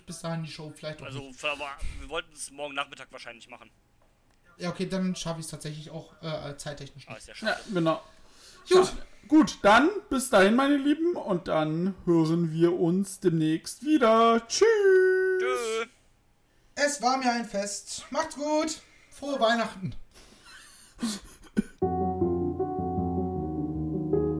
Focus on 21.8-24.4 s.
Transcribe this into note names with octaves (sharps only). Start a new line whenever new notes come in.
F2 F#4
F#3
F2 F4
D3
D3 F#4
F2
F2
F#3
D#2
D3
D#2
F#3
D#2 G#4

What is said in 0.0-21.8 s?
ich bis dahin die Show, vielleicht auch Also, nicht. wir wollten es morgen Nachmittag wahrscheinlich machen. Ja, okay, dann schaffe ich es tatsächlich auch äh, zeittechnisch nicht. ist ja Ja, schade. genau. Gut. Gut, dann bis dahin, meine Lieben. Und dann hören wir uns demnächst wieder. Tschüss. Tschö. Es war mir ein Fest. Macht's gut. Frohe Weihnachten.